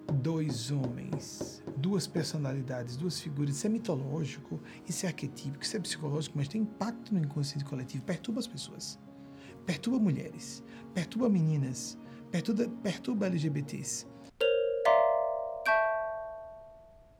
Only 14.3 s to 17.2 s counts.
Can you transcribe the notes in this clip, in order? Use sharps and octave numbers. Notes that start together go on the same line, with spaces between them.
A#4 C5 C#5 F7
D5 E5 F5 A#5 C6 D6
E5 A5 C#6 G6 D7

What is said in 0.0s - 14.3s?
dois homens, duas personalidades, duas figuras. Isso é mitológico, isso é arquetípico, isso é psicológico, mas tem impacto no inconsciente coletivo, perturba as pessoas, perturba mulheres, perturba meninas, perturba, perturba LGBTs,